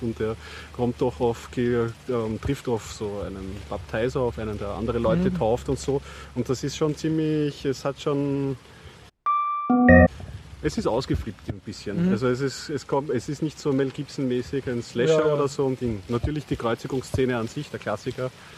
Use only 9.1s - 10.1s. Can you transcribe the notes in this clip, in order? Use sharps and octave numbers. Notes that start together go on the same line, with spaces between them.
D6
B3
F2 F3 D#5